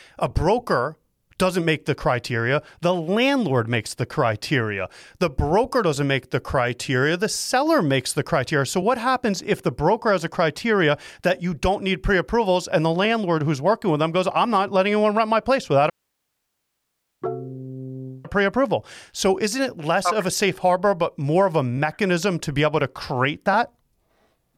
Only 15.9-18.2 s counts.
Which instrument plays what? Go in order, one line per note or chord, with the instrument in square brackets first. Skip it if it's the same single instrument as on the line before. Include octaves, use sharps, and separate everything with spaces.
[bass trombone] C3 [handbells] F#4 A4 F5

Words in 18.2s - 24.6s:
a pre-approval." So isn't it less of a safe harbor but more of a mechanism to be able to create that?